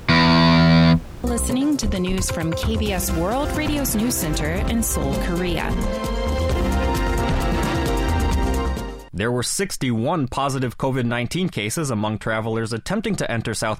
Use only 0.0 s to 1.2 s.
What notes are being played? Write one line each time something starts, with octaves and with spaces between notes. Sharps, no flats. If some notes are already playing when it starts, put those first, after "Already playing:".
E2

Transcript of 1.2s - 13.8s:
listening to the news from KBS World Radio's News Center in Seoul, Korea. There were 61 positive COVID 19 cases among travelers attempting to enter South